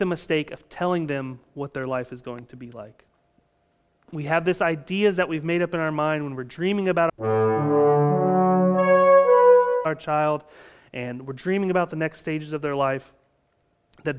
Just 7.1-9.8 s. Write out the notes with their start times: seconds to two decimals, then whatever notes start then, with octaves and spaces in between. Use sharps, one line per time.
7.20 A2
7.58 D3
8.10 F#3
8.75 C#5
9.26 B4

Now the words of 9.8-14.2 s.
our child and we're dreaming about the next stages of their life that